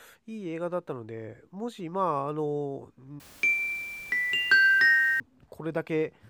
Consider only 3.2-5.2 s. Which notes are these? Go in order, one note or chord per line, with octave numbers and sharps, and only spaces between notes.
D7
B6
F7
G6
A#6